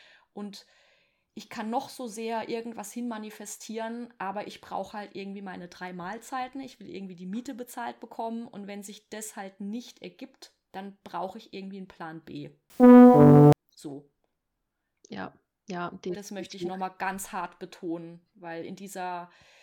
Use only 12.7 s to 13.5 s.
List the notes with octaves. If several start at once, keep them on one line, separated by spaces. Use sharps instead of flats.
B3
D3